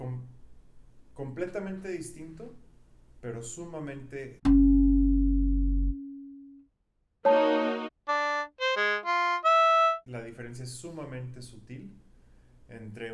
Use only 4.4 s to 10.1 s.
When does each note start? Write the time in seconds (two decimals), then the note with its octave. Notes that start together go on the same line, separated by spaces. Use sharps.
4.45 F#1 C#4
7.25 A#3 D#4 F#4 C#5 A5
8.09 D4
8.60 C5
8.77 G#3
9.05 F4
9.45 E5